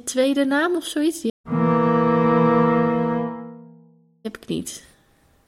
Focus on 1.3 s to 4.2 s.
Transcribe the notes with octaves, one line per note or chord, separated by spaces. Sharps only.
E3 A#3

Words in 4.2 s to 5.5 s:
heb ik niet.